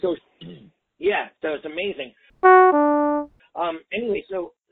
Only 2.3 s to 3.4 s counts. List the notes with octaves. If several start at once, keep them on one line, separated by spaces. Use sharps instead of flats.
F#4
D4